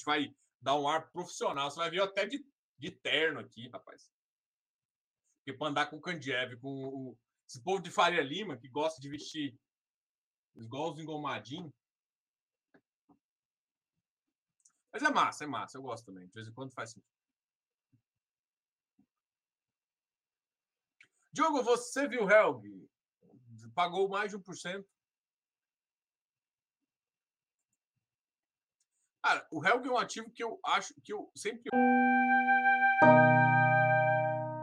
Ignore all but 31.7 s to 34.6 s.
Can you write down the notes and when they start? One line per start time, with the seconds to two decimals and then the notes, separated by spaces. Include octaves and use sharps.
31.73 B3 G5
33.02 B2 D#3 D#4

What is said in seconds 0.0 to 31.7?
vai dar um ar profissional. Você vai ver até de, de terno aqui, rapaz. Porque para andar com o Kandiev, com o, esse povo de Faria Lima, que gosta de vestir igual os engomadinhos. Mas é massa, é massa. Eu gosto também. De vez em quando faz sentido. Diogo, você viu Helg? Pagou mais de 1%. Cara, o Helg é um ativo que eu acho que eu sempre